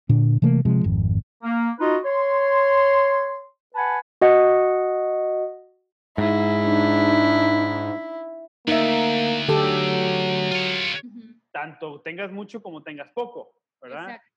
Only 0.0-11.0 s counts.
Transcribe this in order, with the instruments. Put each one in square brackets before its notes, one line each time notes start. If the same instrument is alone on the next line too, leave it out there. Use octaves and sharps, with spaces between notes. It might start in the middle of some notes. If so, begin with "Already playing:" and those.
[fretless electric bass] A#2 D3 D4
C3 E3 A3 A#3
C3 F3 G#3
G#1 F2
[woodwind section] A#3
D#4 F4 F#4 B4 D#5
C#5 C6
B4 F#5 G#5 A5 B5
[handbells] F#4 D#5 F#5
[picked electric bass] G#2 [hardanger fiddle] E4
[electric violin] D4 D#4
[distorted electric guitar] D2 [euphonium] A#3 [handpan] D#4 E5
[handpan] D3 G4 A4 [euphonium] F#3
[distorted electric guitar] F4 C#5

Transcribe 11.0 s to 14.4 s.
tanto tengas mucho como tengas poco, ¿verdad?